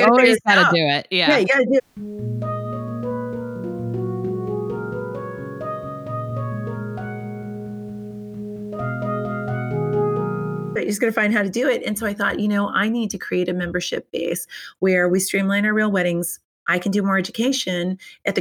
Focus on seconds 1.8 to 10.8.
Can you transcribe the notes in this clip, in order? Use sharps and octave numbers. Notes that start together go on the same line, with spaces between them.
G#3
A#2
A#3 D#5
A#3
C#5
A#3
B4
A#3
A#3 A#4
F#3
F4
A#2
F#4
F#3
G#3 F#4
G#3 G#4
C#3 A#4
F3 B4
F3 C#5
C#3
C#3 D#5
C#3
A#2 D#5
A#2
C#5
G#3
A#4
G#3
G#3 F#5
G#3
G#3
G#3
G#3
G#3
G#3
G#3
D#5
B2 F5
G#3 D#5
G#3 F5
B2 F#5
D#3 G#4
A#3 G#4
F#3 A#4
D#3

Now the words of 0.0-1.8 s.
got to always got to do it. yeah, Yeah. you got to do